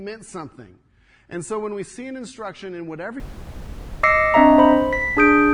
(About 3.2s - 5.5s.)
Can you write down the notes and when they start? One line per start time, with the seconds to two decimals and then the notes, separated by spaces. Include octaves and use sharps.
4.03 D#5 D6 E6 A#6 C7 C#7
4.34 C4 D4 D#5 E5 A#5
4.58 C5 B5
4.93 B6
5.17 D4 G#4 D#6 G6 D7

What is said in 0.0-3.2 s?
meant something. And so when we see an instruction in whatever